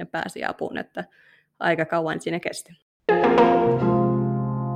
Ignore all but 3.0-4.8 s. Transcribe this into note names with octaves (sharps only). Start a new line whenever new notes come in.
F3 G#4
A#3 C4 G4 A#4
F3 A#3
C4 G4 A#4
C3
F3 G#3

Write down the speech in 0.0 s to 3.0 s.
pääsi apuun, että aika kauan siinä kesti.